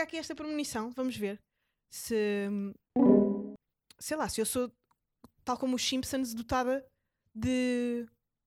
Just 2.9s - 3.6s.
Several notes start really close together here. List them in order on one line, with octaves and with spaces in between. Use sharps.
B3 C#4 B4 G3 G#3